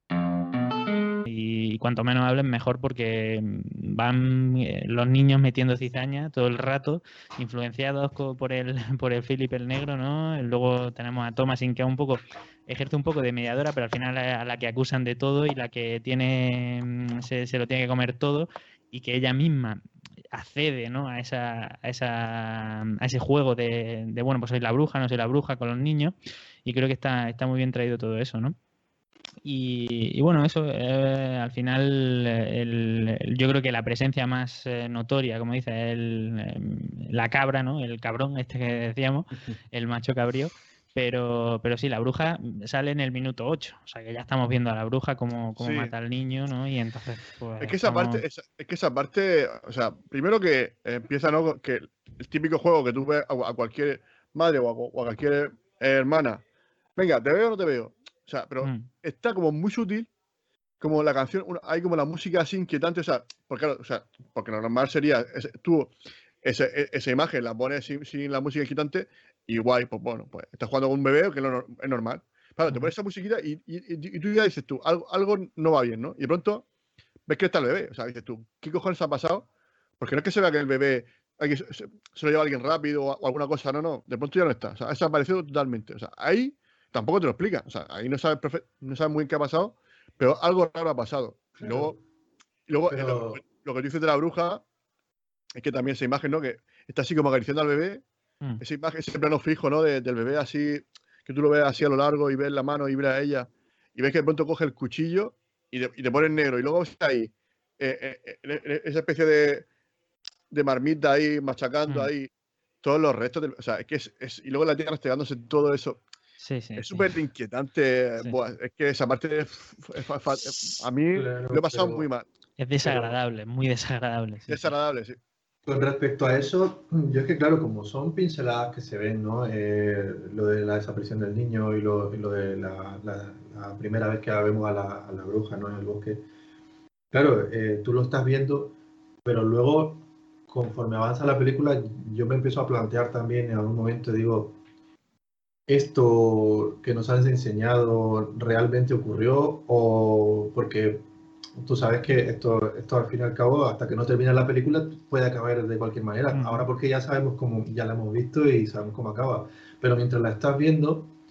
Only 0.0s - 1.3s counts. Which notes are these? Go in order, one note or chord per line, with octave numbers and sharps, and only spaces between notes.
F2
B2
A4
G#3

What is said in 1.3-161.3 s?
Y, cuanto menos hablen, mejor porque van eh, los niños metiendo cizaña, todo el rato, influenciados por el, por el Philip el Negro, ¿no? Luego tenemos a Thomasin que un poco ejerce un poco de mediadora, pero al final a la que acusan de todo y la que tiene mm, se, lo tiene que comer todo y que ella misma accede ¿no? a, esa, a, esa, a ese juego de, de, bueno, pues soy la bruja, no soy la bruja con los niños y creo que está, está muy bien traído todo eso, ¿no? Y, bueno, eso eh, al final yo creo que la presencia más eh, notoria, como dice, el, em, la cabra, ¿no? El cabrón este que decíamos, el macho cabrío. Pero, pero sí, la bruja sale en el minuto 8. O sea que ya estamos viendo a la bruja como, como mata al niño, ¿no? Y entonces. Pues, es que esa parte, es, que esa parte, o sea, primero que empieza, ¿no? Que el típico juego que tú ves a, cualquier madre o a, cualquier hermana. Venga, ¿te veo o no te veo? Sea, pero mm. está como muy sutil como la canción, hay como la música así inquietante, o sea, porque, o sea, porque lo normal sería, ese- tú ese- e- esa imagen la pones sin, sin la música inquietante y guay, pues bueno, pues estás jugando con un bebé, que es, normal. Claro, te pones esa musiquita y, y- y- y tú ya dices tú, algo, algo no va bien, ¿no? Y de pronto ves que está el bebé, o sea, dices tú, ¿qué cojones ha pasado? Porque no es que se vea que el bebé se- se lo lleva alguien rápido o, o alguna cosa, no, no, de pronto ya no está, o sea, ha desaparecido totalmente, o sea, ahí tampoco te lo explica, o sea, ahí no sabes, no sabes muy bien qué ha pasado, pero algo raro ha pasado. Y Claro. luego, luego eh, Pero- lo, lo que tú dices de la bruja es que también esa imagen, ¿no? Que está así como acariciando al bebé, Mm. esa imagen, ese plano fijo, ¿no? de- del bebé así, que tú lo ves así a lo largo y ves la mano y ves a ella, y ves que de pronto coge el cuchillo y, de- y te pone en negro, y luego ves ahí eh, eh, esa especie de, de marmita ahí, machacando Mm. ahí todos los restos, o sea, es que es, es- y luego la tierra restregándose todo eso. Sí, sí. Es sí. súper inquietante. Sí. buah, es que esa parte es, es a mí Claro, lo he pasado pero- muy mal. Es desagradable, muy desagradable. Desagradable, sí. Con respecto a eso, yo es que claro, como son pinceladas que se ven, ¿no? Eh, lo de la desaparición del niño y lo, y lo de la, la- la primera vez que vemos a la, a la bruja, ¿no? En el bosque. Claro, eh, tú lo estás viendo, pero luego, conforme avanza la película, yo me empiezo a plantear también en algún momento, digo, ¿esto que nos has enseñado realmente ocurrió? O porque tú sabes que esto, esto al fin y al cabo, hasta que no termina la película, puede acabar de cualquier manera. Ahora porque ya sabemos cómo, ya la hemos visto y sabemos cómo acaba. Pero mientras la estás viendo,